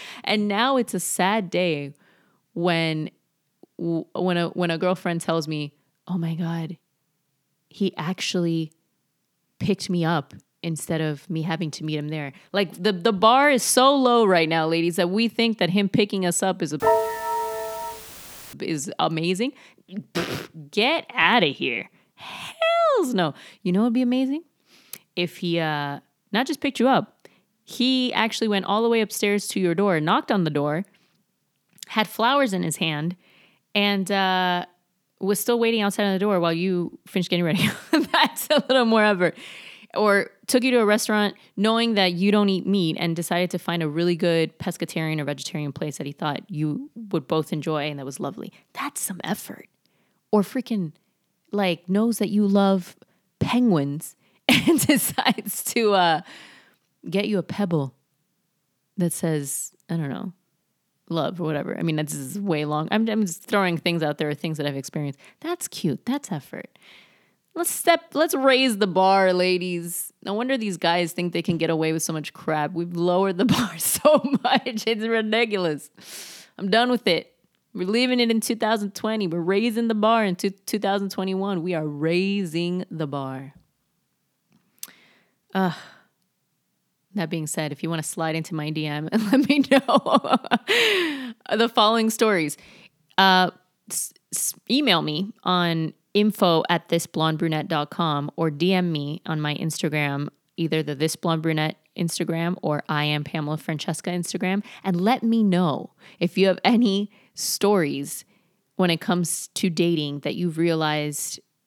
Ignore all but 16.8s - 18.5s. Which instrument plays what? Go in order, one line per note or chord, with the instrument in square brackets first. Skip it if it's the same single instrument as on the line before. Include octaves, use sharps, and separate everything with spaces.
[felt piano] A4 E5 A#5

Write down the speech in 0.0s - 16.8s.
And now it's a sad day when when a when a girlfriend tells me, "Oh my god, he actually picked me up instead of me having to meet him there." Like the the bar is so low right now, ladies, that we think that him picking us up is